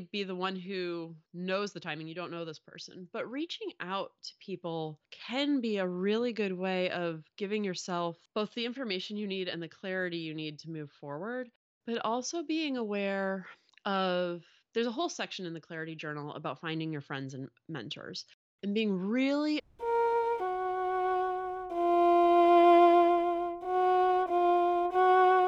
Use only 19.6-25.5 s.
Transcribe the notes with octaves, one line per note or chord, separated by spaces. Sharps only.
A#4
F#4
F4
F#4
F4
F#4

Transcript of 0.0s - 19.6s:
be the one who knows the timing. You don't know this person. But reaching out to people can be a really good way of giving yourself both the information you need and the clarity you need to move forward, but also being aware of there's a whole section in the Clarity Journal about finding your friends and mentors and being really